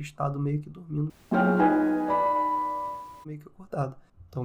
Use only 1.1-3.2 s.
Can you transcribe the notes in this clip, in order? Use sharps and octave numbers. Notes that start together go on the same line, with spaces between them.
B1 F4 G#4 C#5 G5 F6
D#4 B4 G#5
D5 B5